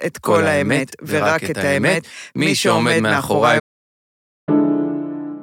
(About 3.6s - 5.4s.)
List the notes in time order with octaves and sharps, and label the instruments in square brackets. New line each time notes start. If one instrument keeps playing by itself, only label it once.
[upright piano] D3 F3 G#3 D4 E4 A4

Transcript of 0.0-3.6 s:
את כל האמת, ורק את האמת. מי שעומד מאחוריי